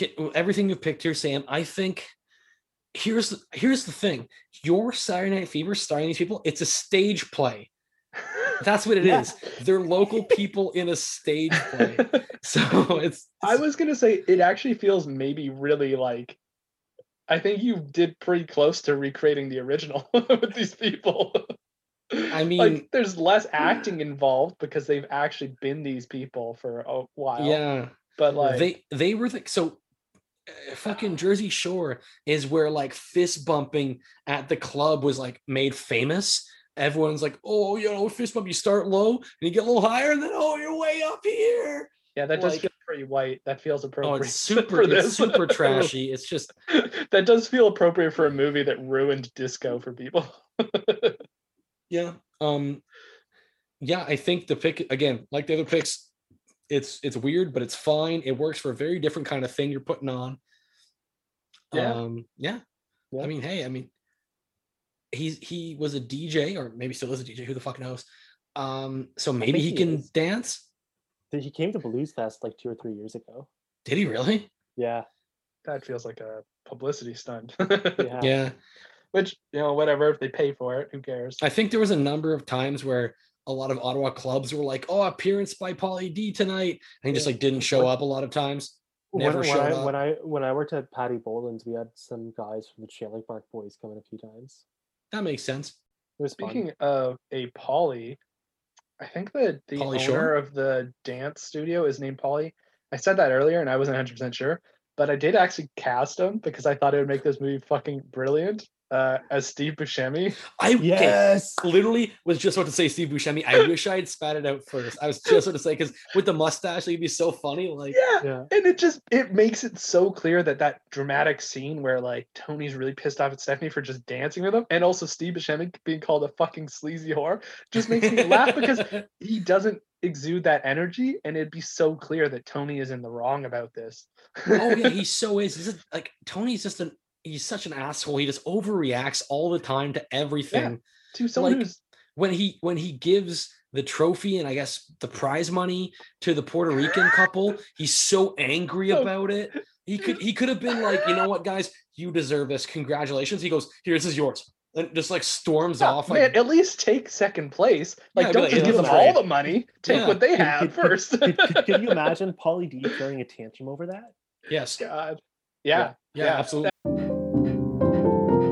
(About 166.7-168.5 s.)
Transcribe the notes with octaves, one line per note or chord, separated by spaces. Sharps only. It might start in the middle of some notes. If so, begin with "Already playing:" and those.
E2 D3 G3 D5
D5
C5
E1 D2 C3 G3
G1 F2 E3 G3 C5
A4
C3 F3 A#4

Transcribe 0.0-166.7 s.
everything you've picked here, Sam. I think here's here's the thing: your Saturday Night Fever starring these people. It's a stage play. That's what it is. Yeah. They're local people in a stage play. So it's. I was gonna say it actually feels maybe really like. I think you did pretty close to recreating the original with these people. I mean- like, there's less acting involved because they've actually been these people for a while. yeah. but like, they they were the so uh, fucking Jersey Shore is where like fist bumping at the club was like made famous. Everyone's like, oh, you know, fist bump. You start low and you get a little higher, and then oh, you're way up here. yeah, that does like- feel pretty white. That feels appropriate. Oh, it's super, it's super trashy. It's just that does feel appropriate for a movie that ruined disco for people. yeah, um, yeah. I think the pick again, like the other picks, it's it's weird, but it's fine. It works for a very different kind of thing you're putting on. Yeah. Um, yeah. Yeah. I mean, hey, I mean, he's he was a DJ, or maybe still is a DJ. Who the fuck knows? Um, so maybe he, he can is. dance. He came to Blues Fest like two or three years ago. Did he really? Yeah, that feels like a publicity stunt. yeah. Yeah. Which, you know, whatever. If they pay for it, who cares? I think there was a number of times where a lot of Ottawa clubs were like, "Oh, appearance by Pauly D tonight," and he just like didn't show up a lot of times. Never when, when I, up. when I when I worked at Patty Boland's, we had some guys from the Shelly Park Boys come in a few times. That makes sense. It was fun. Speaking of a Polly, I think that the Pauly owner Shore? of the dance studio is named Polly. I said that earlier and I wasn't 100% sure, but I did actually cast him because I thought it would make this movie fucking brilliant uh, as Steve Buscemi. I okay, Yes. literally was just about to say Steve Buscemi. I wish I had spat it out first. I was just about to say because with the mustache, he'd be so funny. Like, Yeah. Yeah. And it just it makes it so clear that that dramatic scene where like Tony's really pissed off at Stephanie for just dancing with him, and also Steve Buscemi being called a fucking sleazy whore, just makes me laugh because he doesn't exude that energy, and it'd be so clear that Tony is in the wrong about this. oh yeah, he so is. He's just, like Tony's just an he's such an asshole. He just overreacts all the time to everything. Yeah, to someone like- who's When he when he gives the trophy and I guess the prize money to the Puerto Rican couple, he's so angry about it. He could he could have been like, you know what, guys, you deserve this. Congratulations. He goes, here, this is yours. And just like storms Yeah, off. man, Like, at least take second place. Like, Yeah, don't but just give them doesn't all the money. Take Yeah. what they have first. can could, could you imagine Pauly D throwing a tantrum over that? yes. God. Yeah, Yeah, absolutely.